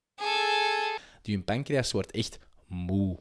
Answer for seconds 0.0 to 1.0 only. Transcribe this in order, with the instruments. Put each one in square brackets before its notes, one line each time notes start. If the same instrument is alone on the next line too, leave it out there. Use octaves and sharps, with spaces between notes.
[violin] G#4 A4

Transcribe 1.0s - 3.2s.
die hun pancreas wordt echt moe.